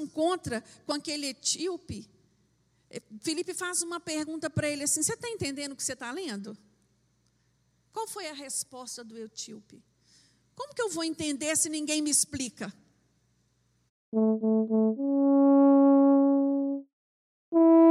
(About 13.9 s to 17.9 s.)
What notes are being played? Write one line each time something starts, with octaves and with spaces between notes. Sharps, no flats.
A3
A3
A3
C#4
E4